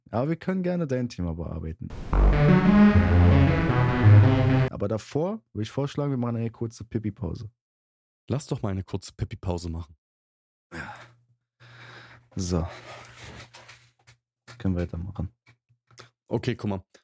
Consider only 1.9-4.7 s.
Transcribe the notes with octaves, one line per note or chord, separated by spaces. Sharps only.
G1
D3
F#3
G#3
F2
C#3
E3
B2
B2
G#2
C3
C3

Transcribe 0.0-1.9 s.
Aber wir können gerne dein Thema bearbeiten.